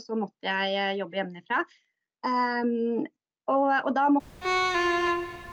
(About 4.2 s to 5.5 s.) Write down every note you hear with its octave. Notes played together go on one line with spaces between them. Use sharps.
F#4
F4